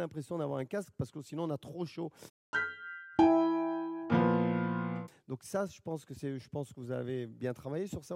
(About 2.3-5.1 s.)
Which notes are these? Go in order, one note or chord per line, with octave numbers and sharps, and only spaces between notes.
F6 G6 B6
E4 G5 G#5
A#2 F3 B3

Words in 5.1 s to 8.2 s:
Donc ça, je pense que c'est, je pense que vous avez bien travaillé sur ça